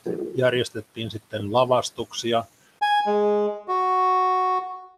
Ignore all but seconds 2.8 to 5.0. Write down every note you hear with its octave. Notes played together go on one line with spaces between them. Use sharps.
G#5
G#3
F#4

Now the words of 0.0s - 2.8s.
järjestettiin sitten lavastuksia